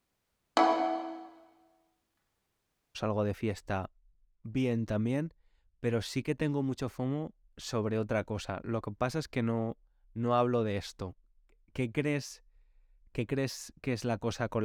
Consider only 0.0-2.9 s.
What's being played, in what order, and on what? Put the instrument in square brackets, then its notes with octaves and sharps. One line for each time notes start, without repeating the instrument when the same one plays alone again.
[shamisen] E4 F#5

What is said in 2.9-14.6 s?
salgo de fiesta bien también, pero sí que tengo mucho FOMO sobre otra cosa. Lo que pasa es que no, no hablo de esto. ¿Qué crees, ¿Qué crees que es la cosa con